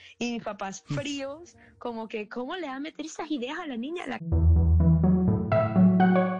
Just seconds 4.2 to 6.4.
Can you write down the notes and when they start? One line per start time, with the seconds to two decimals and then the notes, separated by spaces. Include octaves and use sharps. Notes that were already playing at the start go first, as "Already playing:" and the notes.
Already playing: E3
4.32 E2
4.56 E2
4.80 E3
5.04 F#3
5.28 A2
5.52 A2 E5
5.76 F#3
6.00 F#3 F#5
6.16 C#5